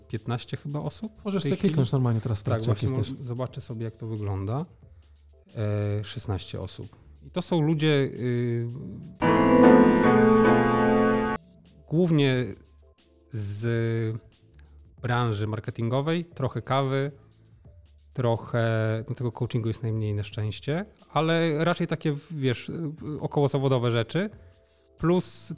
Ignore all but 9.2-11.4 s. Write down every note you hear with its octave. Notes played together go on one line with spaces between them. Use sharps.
G#2 E3 A3 B3 B4
C4 C5
B3 B4
G#2 F3 A3 B3 A4
B2 G#3 A3 B3 A4
B2 B3 C4 F4 G#4 C5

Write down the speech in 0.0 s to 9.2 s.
15 chyba osób. Możesz sobie kliknąć normalnie teraz w tak, trakcie, tak, jesteś. Zobaczę sobie, jak to wygląda. Y, 16 osób. I to są ludzie y,